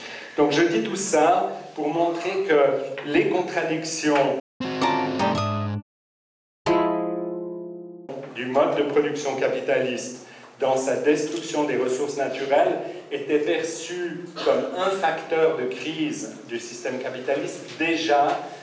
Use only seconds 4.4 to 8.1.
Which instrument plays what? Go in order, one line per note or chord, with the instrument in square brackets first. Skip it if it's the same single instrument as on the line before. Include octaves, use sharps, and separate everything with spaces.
[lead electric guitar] C4 F#4
[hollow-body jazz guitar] D3 C#4 F4 [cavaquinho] A5 A#5 D6
[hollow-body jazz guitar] G#2 C3 D4 [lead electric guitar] G3 A3 [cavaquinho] D#4 G4
[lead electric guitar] E2 G#2 [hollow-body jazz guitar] D4 [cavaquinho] E5 D#6
[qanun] F3 G#3 E4 D#5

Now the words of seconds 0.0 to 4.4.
Donc je dis tout ça pour montrer que les contradictions